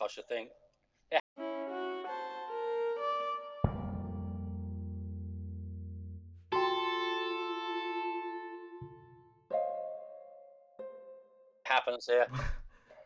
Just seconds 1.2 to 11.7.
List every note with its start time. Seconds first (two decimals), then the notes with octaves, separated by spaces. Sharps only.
1.38 C#4 E4
1.70 F#4
2.08 C5 A5
2.49 A#4
3.00 D5
3.64 F2 G3 A#3
6.52 F4 F#4 A4 G5 A5 C6
9.50 C5 C#5 D#5 F5
10.79 C5